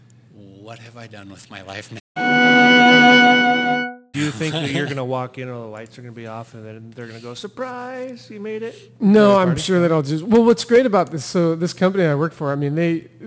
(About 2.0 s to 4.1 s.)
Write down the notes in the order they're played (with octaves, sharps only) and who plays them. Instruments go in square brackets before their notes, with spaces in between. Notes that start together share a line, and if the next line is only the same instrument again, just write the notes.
[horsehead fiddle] B3 F#5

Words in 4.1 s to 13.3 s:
Do you think that you're going to walk in and all the lights are going to be off and then they're going to go, surprise, you made it? No, Throw a I'm sure that I'll just. Well, what's great about this? So this company I work for, I mean, they